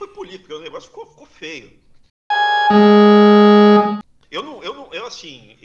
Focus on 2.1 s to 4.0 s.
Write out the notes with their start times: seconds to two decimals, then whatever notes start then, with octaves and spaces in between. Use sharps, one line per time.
2.30 G#5
2.70 G#3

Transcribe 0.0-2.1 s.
foi polícia, porque o negócio ficou, ficou feio.